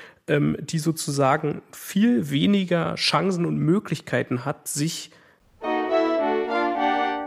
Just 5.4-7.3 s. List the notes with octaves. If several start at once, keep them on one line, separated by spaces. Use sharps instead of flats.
A#3 D#4 F#4 A4 D#5
B3 E4 A4 E5
A3 D4 F#4
A#3 D4 F4 F5
A#3 D4 G4 F#5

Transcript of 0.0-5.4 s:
ähm, die sozusagen viel weniger Chancen und Möglichkeiten hat, sich